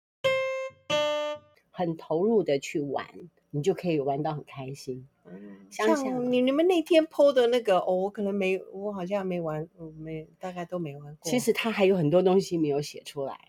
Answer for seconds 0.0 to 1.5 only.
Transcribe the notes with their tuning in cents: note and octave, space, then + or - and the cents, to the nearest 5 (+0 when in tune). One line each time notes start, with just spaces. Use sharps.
C5 +15
D4 +25